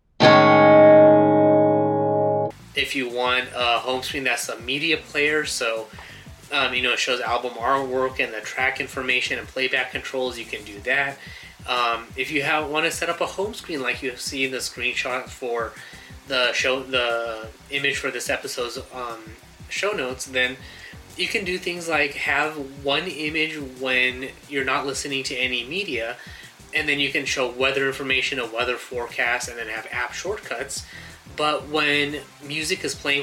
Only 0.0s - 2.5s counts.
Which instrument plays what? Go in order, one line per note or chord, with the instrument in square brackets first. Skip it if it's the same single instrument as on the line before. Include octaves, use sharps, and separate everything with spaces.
[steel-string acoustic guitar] A2 D#3 G#3 C#4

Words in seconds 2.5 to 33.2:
If you want a home screen that's a media player, so um, you know it shows album artwork and the track information and playback controls, you can do that. Um, if you have want to set up a home screen like you see in the screenshot for the show, the image for this episode's um, show notes, then you can do things like have one image when you're not listening to any media, and then you can show weather information, a weather forecast, and then have app shortcuts. But when music is playing,